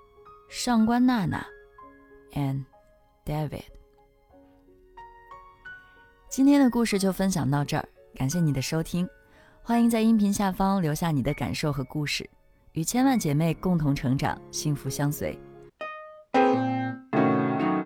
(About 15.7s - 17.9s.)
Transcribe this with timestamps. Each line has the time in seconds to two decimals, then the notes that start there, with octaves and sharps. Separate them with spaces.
15.81 D#5
16.34 A#3 C4 G#4 B4
16.53 A#2
17.13 A2 C3 D#3 C#4 F#4
17.60 F#3 D#4 F#4